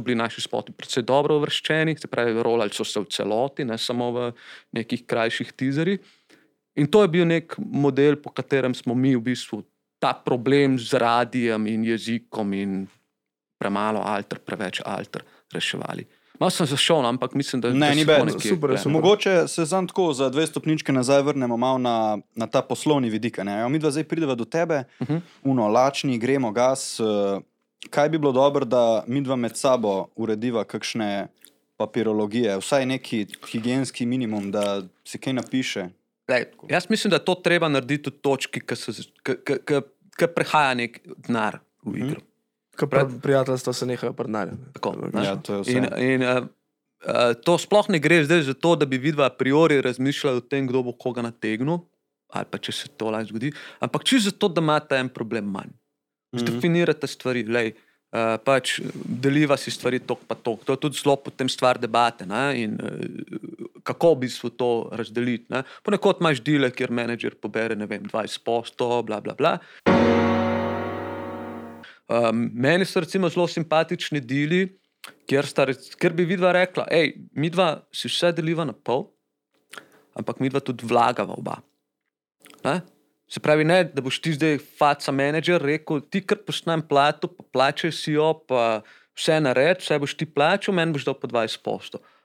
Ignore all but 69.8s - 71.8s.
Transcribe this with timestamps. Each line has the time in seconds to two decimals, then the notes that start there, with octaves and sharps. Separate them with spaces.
69.86 E2 G2 D#3 F#3 A#3